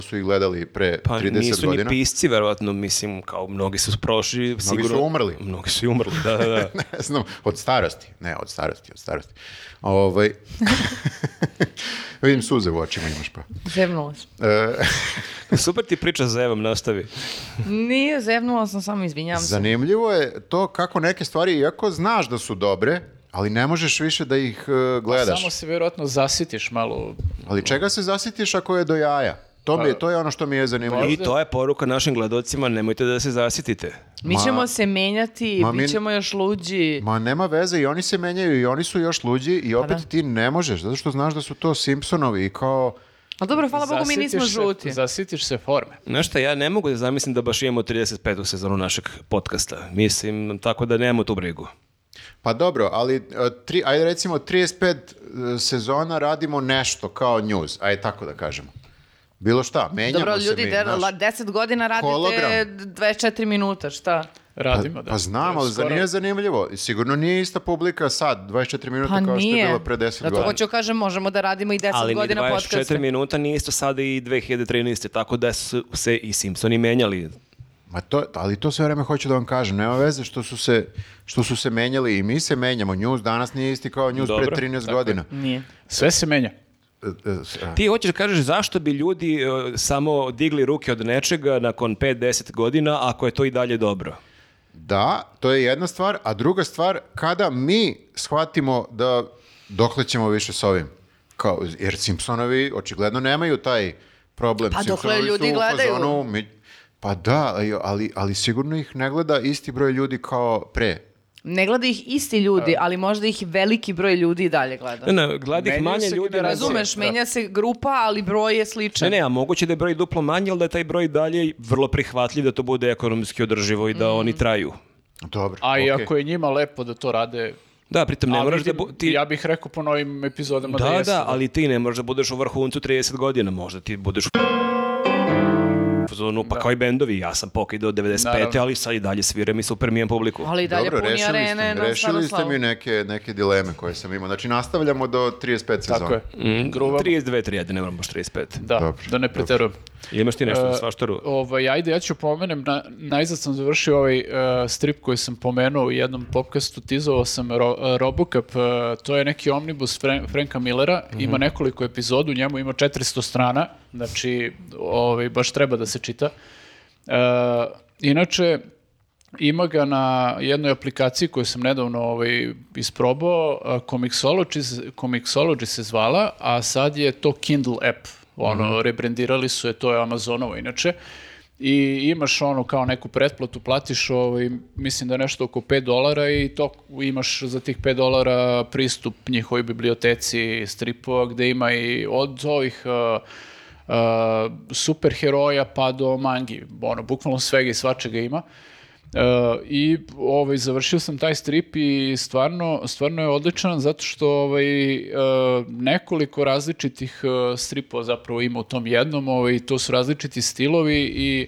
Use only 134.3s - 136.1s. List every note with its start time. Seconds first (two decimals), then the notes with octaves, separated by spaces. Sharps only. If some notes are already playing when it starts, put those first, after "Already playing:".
134.35 A#3 B3 C5
135.05 G3 B3 C#4 G4 C5
135.27 G2 D3 D#3 E4